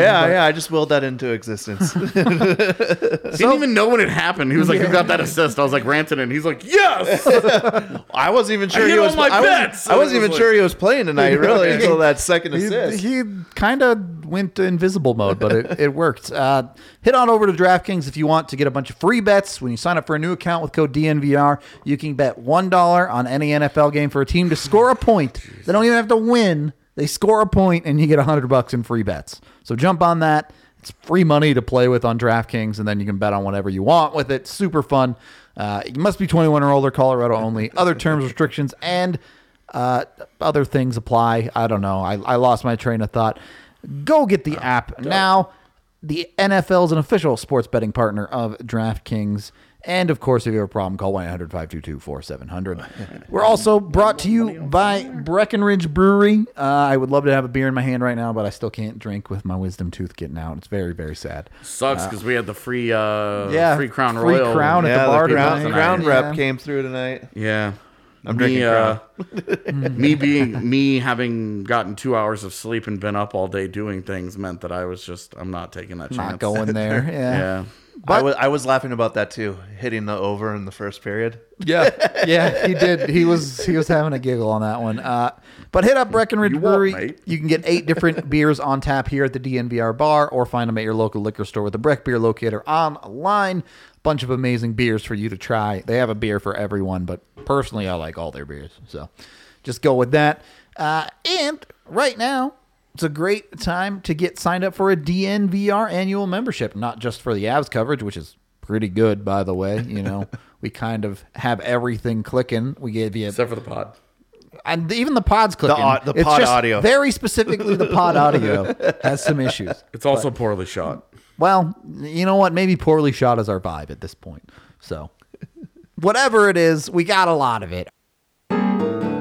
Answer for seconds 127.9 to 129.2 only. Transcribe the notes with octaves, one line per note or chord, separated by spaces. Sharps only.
G3 A#3 C4 G#4 A5
A2 D#4 A#4
D2 A3 B4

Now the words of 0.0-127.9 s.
Yeah, but- yeah. I just willed that into existence. he didn't even know when it happened. He was like, "Who got that assist?" I was like, ranting, and he's like, "Yes." I wasn't even sure hit he all was. my I bets. wasn't, I wasn't was even like- sure he was playing tonight, really, until that second He, assist. he kind of went to invisible mode, but it, it worked. Uh, head on over to DraftKings if you want to get a bunch of free bets. When you sign up for a new account with code DNVR, you can bet $1 on any NFL game for a team to score a point. They don't even have to win. They score a point and you get 100 bucks in free bets. So jump on that. It's free money to play with on DraftKings, and then you can bet on whatever you want with it. Super fun. Uh, you must be 21 or older, Colorado only. Other terms, restrictions, and uh, other things apply. I don't know. I, I lost my train of thought. Go get the app now. The NFL is an official sports betting partner of DraftKings. And of course, if you have a problem, call 1 800 522 4700. We're also brought to you by Breckenridge Brewery. Uh, I would love to have a beer in my hand right now, but I still can't drink with my wisdom tooth getting out. It's very, very sad. Sucks because we had the free, uh, Yeah, free Crown free Royal. Crown at yeah, the bar the ground, tonight. ground Yeah. rep came through tonight. Yeah. I'm me, drinking uh, me being me having gotten two hours of sleep and been up all day doing things meant that I was just I'm not taking that chance. Not going there. Yeah. Yeah. I was I was laughing about that too, hitting the over in the first period. Yeah, yeah, he did. He was he was having a giggle on that one. Uh, but hit up Breckenridge You Brewery. You can get eight different beers on tap here at the DNVR bar, or find them at your local liquor store with the Breck Beer Locator online. Bunch of amazing beers for you to try. They have a beer for everyone, but personally, I like all their beers, so just go with that. Uh, and right now, it's a great time to get signed up for a DNVR annual membership, not just for the Avs coverage, which is pretty good, by the way. You know, we kind of have everything clicking. We gave you, Except for the pod. and even the pod's clicking. au- the It's pod just audio. very specifically, the pod audio has some issues. It's also poorly shot. Well, you know what? Maybe poorly shot is our vibe at this point. So, whatever it is, we got a lot of it.